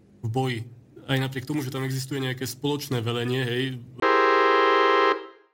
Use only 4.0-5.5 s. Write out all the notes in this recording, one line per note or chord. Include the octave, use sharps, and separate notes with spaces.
E4 G4 G#4 A#4 C5